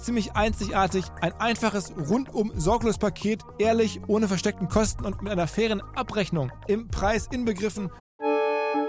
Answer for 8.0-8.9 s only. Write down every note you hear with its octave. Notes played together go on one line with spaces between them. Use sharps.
D4 A4 G#5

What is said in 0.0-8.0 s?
ziemlich einzigartig. Ein einfaches rundum sorglos Paket, ehrlich, ohne versteckten Kosten und mit einer fairen Abrechnung. Im Preis inbegriffen